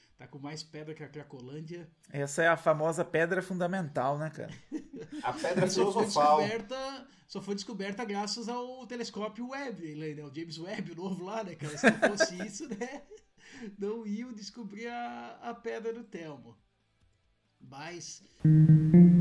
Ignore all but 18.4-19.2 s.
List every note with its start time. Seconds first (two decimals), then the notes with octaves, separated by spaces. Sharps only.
18.45 D#3
18.69 D#3
18.94 F3